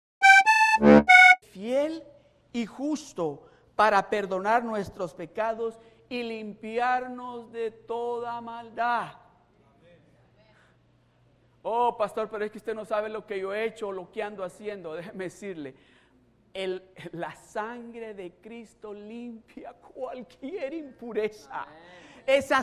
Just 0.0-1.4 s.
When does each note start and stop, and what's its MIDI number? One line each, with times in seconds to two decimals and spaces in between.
0.23 0.40 79
0.46 0.75 81
0.79 0.98 38
1.09 1.31 78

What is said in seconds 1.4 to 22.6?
fiel y justo para perdonar nuestros pecados y limpiarnos de toda maldad. Oh, pastor, pero es que usted no sabe lo que yo he hecho o lo que ando haciendo. Déjeme decirle, la sangre de Cristo limpia cualquier impureza. Esa